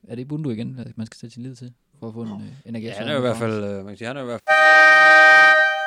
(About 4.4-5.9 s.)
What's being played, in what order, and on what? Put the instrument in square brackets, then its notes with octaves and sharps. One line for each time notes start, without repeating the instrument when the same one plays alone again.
[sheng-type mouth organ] D#5 G5